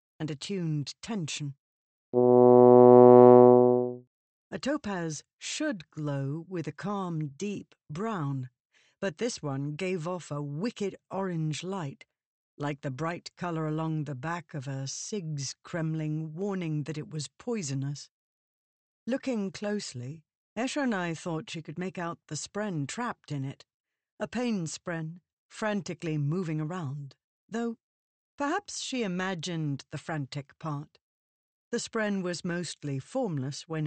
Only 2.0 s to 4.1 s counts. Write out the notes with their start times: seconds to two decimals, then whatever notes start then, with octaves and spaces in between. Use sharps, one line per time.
2.16 B2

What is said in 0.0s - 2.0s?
and attuned tension.